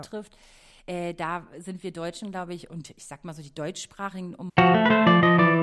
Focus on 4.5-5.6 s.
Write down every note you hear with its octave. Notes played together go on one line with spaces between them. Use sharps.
F3 F#4
A3
B4
A3 C5
F3 D5
F3 D#5
E3 D5